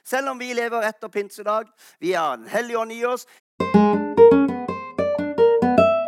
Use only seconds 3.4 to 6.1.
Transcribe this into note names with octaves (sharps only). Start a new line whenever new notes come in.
C5
G#3
D4
A#4
C#4
B3
C5
D5
D4
A#4
B3
E5